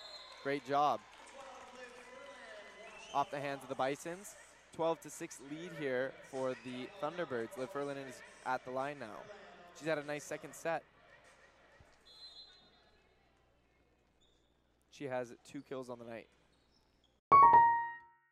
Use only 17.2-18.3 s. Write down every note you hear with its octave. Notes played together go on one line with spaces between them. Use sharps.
C#6
A#5
A#5